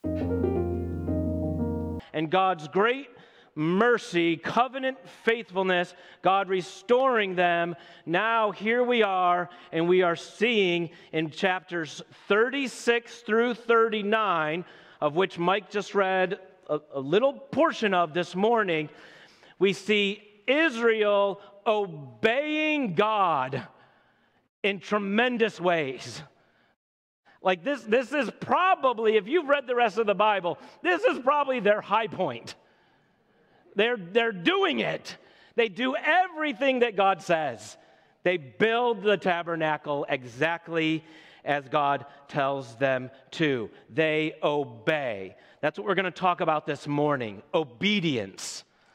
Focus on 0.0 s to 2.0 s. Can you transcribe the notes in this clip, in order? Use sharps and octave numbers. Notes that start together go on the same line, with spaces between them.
F2 D#4
F2
A#4
A#3 G4
F2 F4
A#3
D#3
F2 D#4
A#3
D#3
A#3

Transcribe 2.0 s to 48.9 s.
and God's great mercy, covenant faithfulness, God restoring them. Now, here we are, and we are seeing in chapters 36 through 39, of which Mike just read a, a little portion of this morning, we see Israel obeying God in tremendous ways. Like this, this is probably, if you've read the rest of the Bible, this is probably their high point. They're, they're doing it. They do everything that God says. They build the tabernacle exactly as God tells them to. They obey. That's what we're going to talk about this morning obedience.